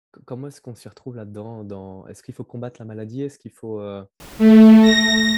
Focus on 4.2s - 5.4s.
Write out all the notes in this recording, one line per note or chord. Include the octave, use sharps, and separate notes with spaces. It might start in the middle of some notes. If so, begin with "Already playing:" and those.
A3
A#6